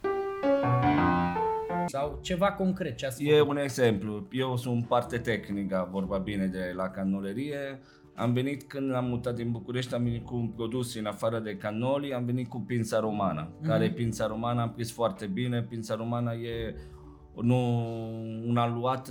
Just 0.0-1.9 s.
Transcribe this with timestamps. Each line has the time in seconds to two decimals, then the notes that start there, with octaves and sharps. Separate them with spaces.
0.04 G4
0.43 C#4
0.63 B2
0.83 D2
0.98 F2
1.35 A4
1.69 F3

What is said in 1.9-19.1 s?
sau ceva concret ce ați E un exemplu, eu sunt parte tehnică, vorba bine de la canolerie, am venit când am mutat din București, am venit cu un produs în afară de canoli, am venit cu pința romană, mm-hmm. care pința romană? Am prins foarte bine, pința romană e nu, un aluat